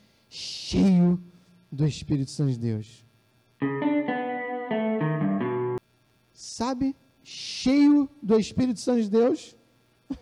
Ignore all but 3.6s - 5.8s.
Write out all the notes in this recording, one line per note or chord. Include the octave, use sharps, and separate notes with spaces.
C#3
D4
B3
A3
D#3
G2
B2